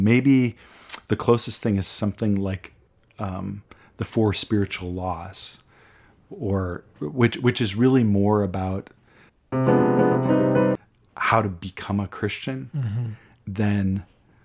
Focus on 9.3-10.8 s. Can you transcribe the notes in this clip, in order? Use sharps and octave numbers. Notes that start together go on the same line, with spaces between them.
C3
F3 G#3 B3 D4
C3
F3 G#3 B3 D4
C3
G3 C4 D#4 B4
C3
G3 C4 D#4 B4